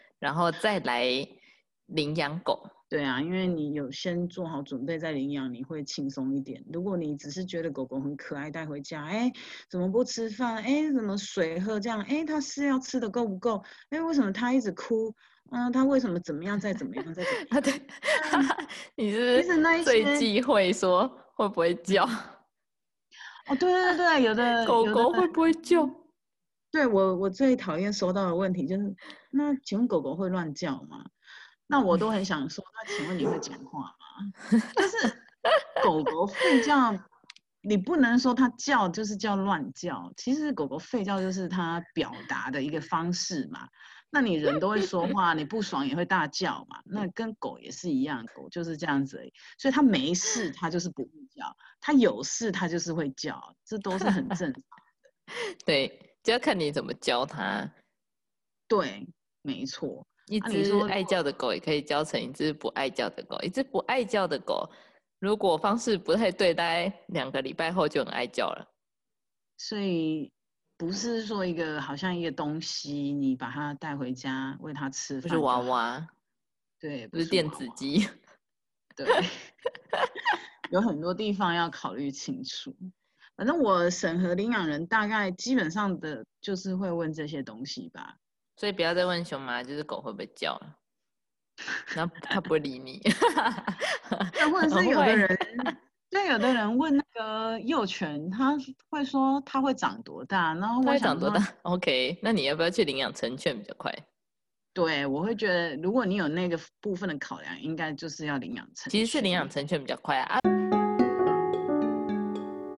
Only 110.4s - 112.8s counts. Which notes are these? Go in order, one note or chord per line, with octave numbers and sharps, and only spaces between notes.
G#3 F#4
G#3 G#4
B3 F#4
F#4
E3 G#4
G#4
D4
A3
G#3
G#4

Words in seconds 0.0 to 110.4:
然后再来领养狗。对啊，因为你有先做好准备再领养，你会轻松一点。如果你只是觉得狗狗很可爱带回家，哎，怎么不吃饭？哎，怎么水喝这样？哎，它是要吃的够不够？哎，为什么它一直哭？嗯，它为什么怎么样？再怎么样？再怎么样？啊， 对，你是其实那一不是最忌讳说会不会叫？哦，对对对，有的狗狗会不会叫？对我我最讨厌收到的问题就是，那请问狗狗会乱叫吗？那我都很想说，那请问你会讲话吗？但是狗狗吠叫，你不能说它叫就是叫乱叫，其实狗狗吠叫就是它表达的一个方式嘛。那你人都会说话，你不爽也会大叫嘛。那跟狗也是一样，狗就是这样子而已。所以它没事，它就是不会叫；它有事，它就是会叫，这都是很正常的。对，就要看你怎么教它。对，没错。一只爱叫的狗也可以教成一只不爱叫的狗，一只不爱叫的狗，如果方式不太对，大概两个礼拜后就很爱叫了。所以不是说一个好像一个东西，你把它带回家喂它吃，不是娃娃，对，不是电子鸡，对，有很多地方要考虑清楚。反正我审核领养人，大概基本上的就是会问这些东西吧。所以不要再问熊妈，就是狗会不会叫了，然后它不会理你。或者是 有的人，对有的人问那个幼犬，他 会说它会长多大，然后会长多大？OK， 那你要不要去领养成犬比较快？对，我会觉得如果你有那个部分的考量，应该就是要领养成。其实去领养成犬比较快啊。